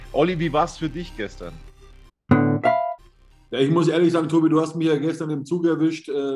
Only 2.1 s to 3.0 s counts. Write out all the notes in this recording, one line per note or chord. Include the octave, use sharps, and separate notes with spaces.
A2 D3 B3
E5 F5 B5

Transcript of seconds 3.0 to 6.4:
Ja, ich muss ehrlich sagen, Tobi, du hast mich ja gestern im Zug erwischt äh,